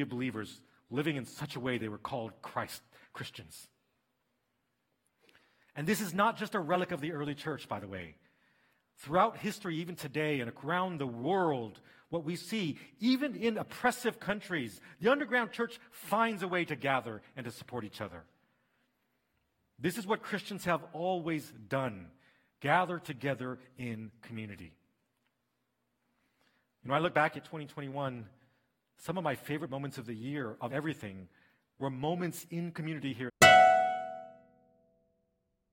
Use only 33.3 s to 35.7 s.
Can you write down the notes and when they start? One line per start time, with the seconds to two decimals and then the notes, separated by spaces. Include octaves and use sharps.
33.42 E5 F#5